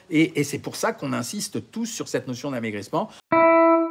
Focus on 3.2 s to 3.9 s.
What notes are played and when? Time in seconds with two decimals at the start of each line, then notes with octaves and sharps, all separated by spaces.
3.32 E4